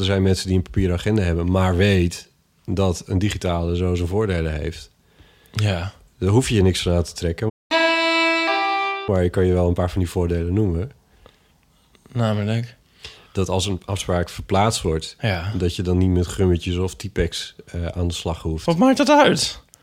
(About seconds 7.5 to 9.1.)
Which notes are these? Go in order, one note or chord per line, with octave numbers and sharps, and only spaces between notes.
E4
G4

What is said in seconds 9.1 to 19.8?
maar je kan je wel een paar van die voordelen noemen. Namelijk. Dat als een afspraak verplaatst wordt... Ja. dat je dan niet met gummetjes of typex eh, aan de slag hoeft. Wat maakt dat uit?